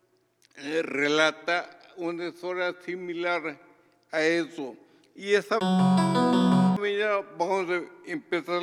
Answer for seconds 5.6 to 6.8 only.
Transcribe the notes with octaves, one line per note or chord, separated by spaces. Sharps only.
F#3
C#3
E4
B3
F#3
C#3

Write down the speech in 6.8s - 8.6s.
mañana vamos a empezar